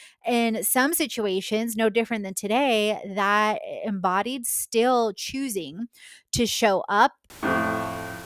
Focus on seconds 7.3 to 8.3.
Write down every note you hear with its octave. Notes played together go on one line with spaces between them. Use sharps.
F2 A2